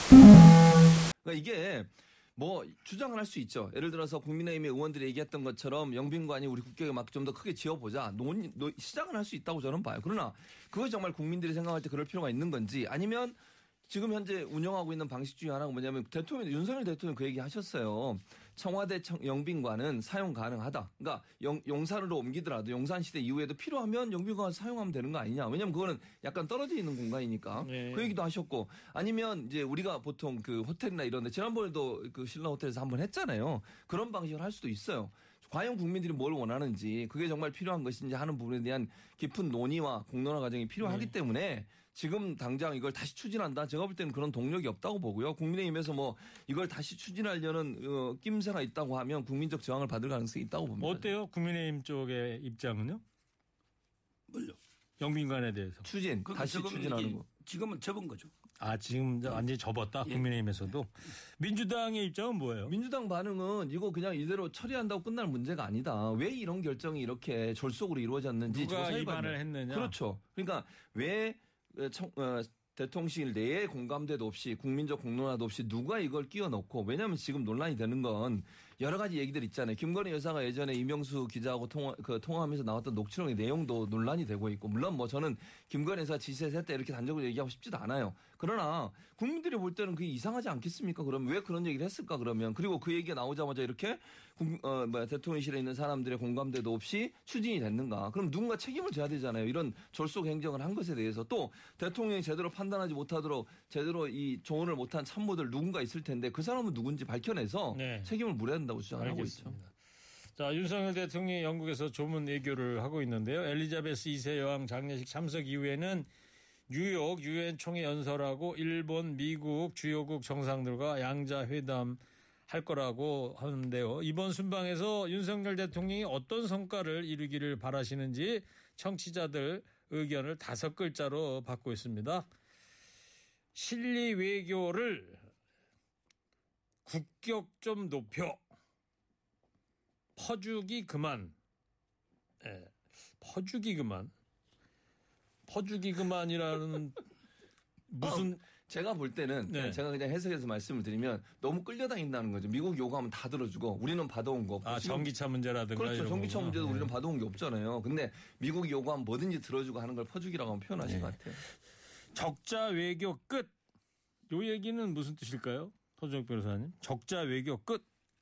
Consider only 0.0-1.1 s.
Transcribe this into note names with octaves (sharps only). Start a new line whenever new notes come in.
C4
G#3
E3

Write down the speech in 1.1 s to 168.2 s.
그러니까 이게 뭐 주장을 할수 있죠. 예를 들어서 국민의힘의 의원들이 얘기했던 것처럼 영빈관이 우리 국격에 맞게 좀더 크게 지어보자. 논, 논- 시작은 할수 있다고 저는 봐요. 그러나 그것이 정말 국민들이 생각할 때 그럴 필요가 있는 건지 아니면 지금 현재 운영하고 있는 방식 중에 하나가 뭐냐면 대통령 윤석열 대통령 그 얘기 하셨어요. 청와대 청- 영빈관은 사용 가능하다. 그러니까 영, 용산으로 옮기더라도 용산 시대 이후에도 필요하면 영빈관 사용하면 되는 거 아니냐. 왜냐면 그거는 약간 떨어져 있는 공간이니까. 네. 그 얘기도 하셨고 아니면 이제 우리가 보통 그 호텔이나 이런 데 지난번에도 그 신라 호텔에서 한번 했잖아요. 그런 방식을 할 수도 있어요. 과연 국민들이 뭘 원하는지 그게 정말 필요한 것인지 하는 부분에 대한 깊은 논의와 공론화 과정이 필요하기 네. 때문에 지금 당장 이걸 다시 추진한다. 제가 볼 때는 그런 동력이 없다고 보고요. 국민의힘에서 뭐 이걸 다시 추진하려는 어, 낌새가 있다고 하면 국민적 저항을 받을 가능성이 있다고 봅니다. 어때요? 국민의힘 쪽의 입장은요? 뭘요? 영빈관에 대해서. 추진 그 다시 추진하는 거. 지금은 접은 거죠. 아, 지금 완전히 접었다. 예. 국민의힘에서도. 민주당의 입장은 뭐예요? 민주당 반응은 이거 그냥 이대로 처리한다고 끝날 문제가 아니다. 왜 이런 결정이 이렇게 졸속으로 이루어졌는지 누가 위반을 돼요. 했느냐? 그렇죠. 그러니까 왜 청, 어, 대통령실 내에 공감대도 없이 국민적 공론화도 없이 누가 이걸 끼워 넣고 왜냐하면 지금 논란이 되는 건 여러 가지 얘기들 있잖아요. 김건희 여사가 예전에 이명수 기자하고 통화, 그 통화하면서 나왔던 녹취록의 내용도 논란이 되고 있고 물론 뭐 저는 김건희 여사 지시해서 했다 이렇게 단적으로 얘기하고 싶지도 않아요. 그러나 국민들이 볼 때는 그게 이상하지 않겠습니까? 그러면 왜 그런 얘기를 했을까 그러면 그리고 그 얘기가 나오자마자 이렇게 국- 어, 뭐야, 대통령실에 있는 사람들의 공감대도 없이 추진이 됐는가? 그럼 누군가 책임을 져야 되잖아요. 이런 졸속 행정을 한 것에 대해서 또 대통령이 제대로 판단하지 못하도록 제대로 이 조언을 못한 참모들 누군가 있을 텐데 그 사람은 누군지 밝혀내서 네. 책임을 물어야 된다고 주장을 하고 있죠. 알겠습니다. 자, 윤석열 대통령이 영국에서 조문 외교를 하고 있는데요. 엘리자베스 2세 여왕 장례식 참석 이후에는 뉴욕 유엔 총회 연설하고 일본, 미국 주요국 정상들과 양자 회담 할 거라고 하는데요. 이번 순방에서 윤석열 대통령이 어떤 성과를 이루기를 바라시는지 청취자들 의견을 다섯 글자로 받고 있습니다. 실리 외교를 국격 좀 높여 퍼주기 그만. 예. 퍼주기 그만. 퍼주기 그만이라는 무슨 제가 볼 때는 네. 제가 그냥 해석해서 말씀을 드리면 너무 끌려다닌다는 거죠. 미국 요구하면 다 들어주고 우리는 받아온 거 없고 아 전기차 문제라든가 그렇죠. 전기차. 문제도 네. 우리는 받아온 게 없잖아요. 근데 미국이 요구하면 뭐든지 들어주고 하는 걸 퍼주기라고 하면 표현하신 네. 것 같아요. 적자 외교 끝. 요 얘기는 무슨 뜻일까요? 토정 변호사님. 적자 외교 끝.